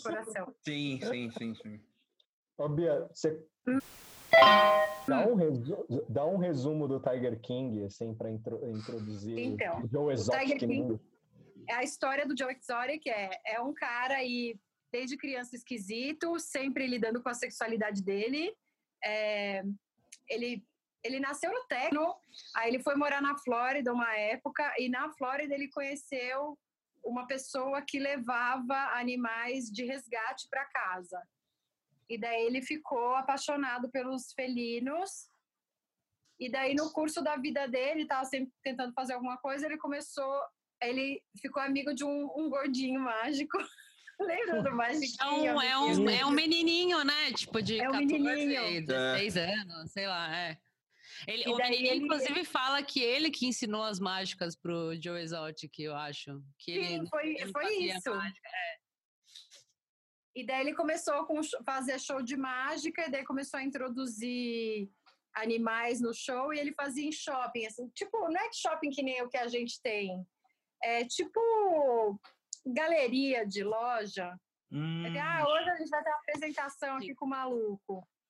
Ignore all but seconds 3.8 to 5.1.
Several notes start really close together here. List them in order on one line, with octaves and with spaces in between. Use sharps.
E5 G5 C6 D#5